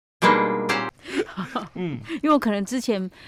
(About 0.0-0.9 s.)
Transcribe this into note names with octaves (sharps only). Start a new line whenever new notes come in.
B2 G3 G#3 A#3 D4 D#4
A#2 C4 C#4 G4 C5 F#5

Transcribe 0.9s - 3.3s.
嗯， 因为我可能之前